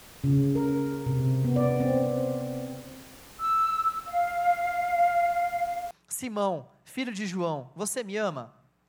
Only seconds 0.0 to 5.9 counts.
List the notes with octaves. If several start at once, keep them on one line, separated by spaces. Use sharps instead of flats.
C#3
A#4
C3
B3
D5
C4
E6
F5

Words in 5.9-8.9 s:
Simão, filho de João, você me ama?